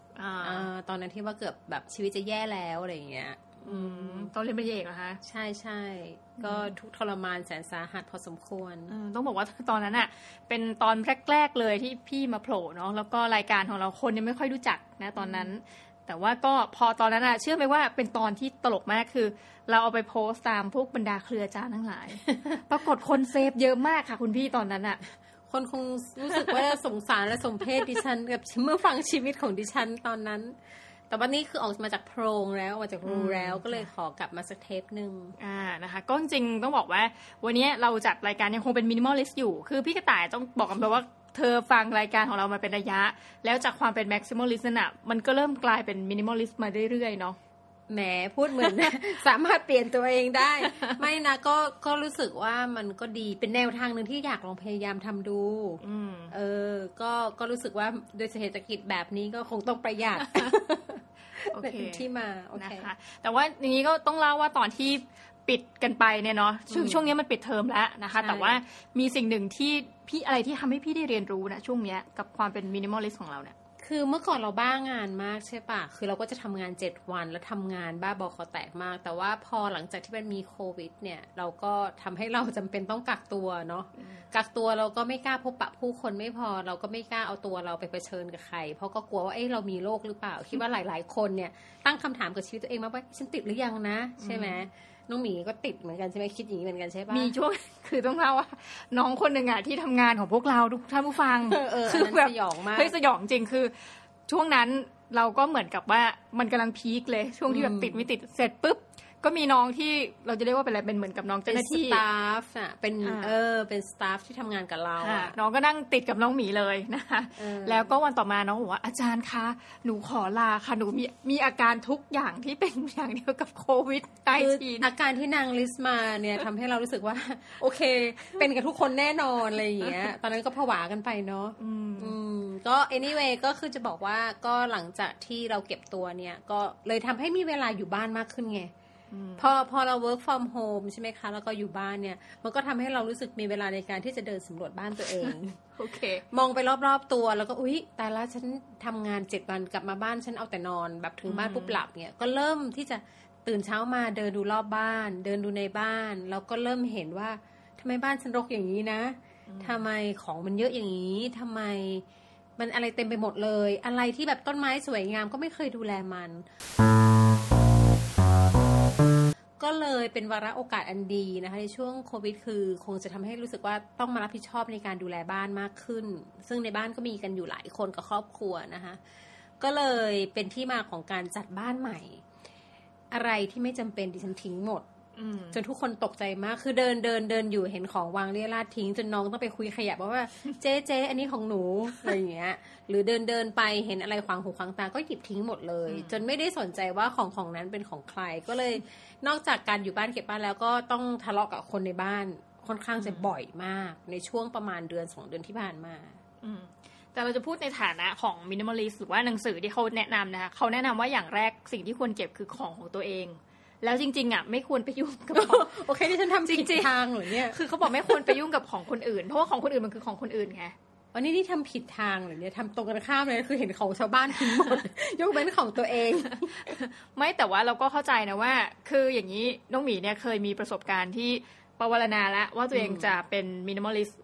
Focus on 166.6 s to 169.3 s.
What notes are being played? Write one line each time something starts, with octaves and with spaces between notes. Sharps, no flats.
A2
A#1
F#2
B1
D3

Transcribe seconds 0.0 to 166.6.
อ่าอ่าตอนนั้นที่ว่าเกือบแบบชีวิตจะแย่แล้วอะไรอย่างเงี้ยอืมตอนเรียนปริญญาเอกเหรอคะ ใช่ใช่ก็ทุกข์ทรมานแสนสาหัสพอสมควรเออต้องบอกว่าตอนนั้นอะเป็นตอนแรก ๆ เลยที่พี่มาโผล่เนาะแล้วก็รายการของเราคนยังไม่ค่อยรู้จักนะตอนนั้นแต่ว่าก็พอตอนนั้นอะเชื่อไหมว่าเป็นตอนที่ตลกมากคือเราเอาไปโพสต์ตามพวกบรรดาเครืออาจารย์ทั้งหลาย ปรากฏคน save เยอะมากค่ะ คุณพี่ตอนนั้นอะ คนคงรู้สึกว่าสงสารและสมเพชดิฉันกับเมื่อฟังชีวิตของดิฉันตอนนั้นแต่วันนี้คือออกมาจากโพรงแล้วออกมาจากรูแล้วก็เลยขอกลับมาสักเทปหนึ่งอ่านะคะ ก็จริงๆต้องบอกว่า วันนี้เราจัดรายการยังคงเป็น minimalist อยู่ คือพี่กระต่ายต้องบอกกันเลยว่า เธอฟังรายการของเรามาเป็นระยะ แล้วจากความเป็น maximalist นั่นอะมันก็เริ่มกลายเป็น minimalist มาเรื่อยๆเนาะ แหมพูดเหมือนสามารถเปลี่ยนตัวเองได้ไม่นะก็ก็รู้สึกว่ามันก็ดีเป็นแนวทางหนึ่งที่อยากลองพยายามทำดูอืมเออ ก็ก็รู้สึกว่าโดยเศรษฐกิจแบบนี้ก็คงต้องประหยัดโอเคเป็นที่มาโอเคนะคะแต่ว่าอย่างนี้ก็ต้องเล่าว่าตอนที่ปิดกันไปเนี่ยเนาะช่วงช่วงนี้มันปิดเทอมแล้วนะคะใช่แต่ว่ามีสิ่งหนึ่งที่ พี่อะไรที่ทำให้พี่ได้เรียนรู้นะช่วงเนี้ยกับความเป็น minimalist ของเราเนี่ย คือเมื่อก่อนเราบ้างานมากใช่ปะคือเราก็จะทำงานเจ็ดวันแล้วทำงานบ้าบอคอแตกมาก แต่ว่าพอหลังจากที่มันมีโควิด เนี่ย เราก็ทำให้เราจำเป็นต้องกักตัวเนาะกักตัวเราก็ไม่กล้าพบปะผู้คนไม่พอ เราก็ไม่กล้าเอาตัวเราไปเผชิญกับใคร เพราะก็กลัวว่าเอ้เรามีโรคหรือเปล่าคิดว่าหลาย ๆ คนเนี่ยตั้งคำถามกับชีวิตตัวเองมาว่าฉันติดหรือยังนะ ใช่ไหมน้องหมีก็ติดเหมือนกันใช่ไหมคิดอย่างนี้เหมือนกันใช่ปะ มีช่วงคือต้องเล่าว่าน้องคนหนึ่งอะที่ทำงานของพวกเราทุกท่านผู้ฟังเออเออคือันนั้นแบบสยองมากเฮ้ยสยองจริงคือช่วงนั้นเราก็เหมือนกับว่ามันกำลังพีคเลย ช่วงที่แบบติดไม่ติดเสร็จปุ๊บก็มีน้องที่เราจะเรียกว่าเป็นอะไรเป็นเหมือนกับน้องเป็เจ้านหน้าสที่ตาฟอะเป็นอ่าเออเป็นสตาฟที่ทำงานกับเราอะอะน้องก็นั่งติดกับน้องหมีเลยนะคะเออแล้วก็วันต่อมาน้องบอกว่าอาจารย์คะหนูขอลาค่ะหนูมีมีอาการทุกอย่างที่เป็นอย่างเดียวกับโควิดไคือทีนอาการที่นางลิสต์มาเนี่ยทำให้เรารู้สึกว่าโอเคเป็นกับทุกคนแน่นอนอะไรอย่างเงี้ยตอนนั้นก็ผวากันไปเนาะอื มก็ anyway ก็คือจะบอกว่าก็หลังจากที่เราเก็บตัวเนี่ย ก็ เลยทำให้มีเวลาอยู่บ้านมากขึ้นไง พอพอเรา work from home ใช่ไหมคะ แล้วก็อยู่บ้านเนี่ย มันก็ทำให้เรารู้สึกมีเวลาในการที่จะเดินสำรวจบ้านตัวเอง โอเคมองไปรอบๆตัวแล้วก็อุ๊ยแต่ละฉันทำงานเจ็ดวันกลับมาบ้านฉันเอาแต่นอน แบบถึงบ้านปุ๊บหลับเนี่ยก็เริ่มที่จะตื่นเช้ามาเดินดูรอบบ้าน เดินดูในบ้าน แล้วก็เริ่มเห็นว่าทำไมบ้านฉันรกอย่างนี้นะทำไมของมันเยอะอย่างนี้ทำไมมันอะไรเต็มไปหมดเลย อะไรที่แบบต้นไม้สวยงามก็ไม่เคยดูแลมัน